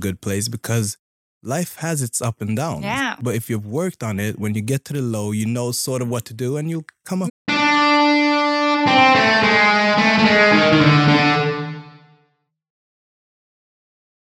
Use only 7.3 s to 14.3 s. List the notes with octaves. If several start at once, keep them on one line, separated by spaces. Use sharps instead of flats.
D4
C4
A3
G#3
A3
A3
G#3
D#3
D#3
D3
D3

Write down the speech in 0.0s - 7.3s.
good place because life has its up and downs. Yeah. But if you've worked on it, when you get to the low, you know sort of what to do and you'll come up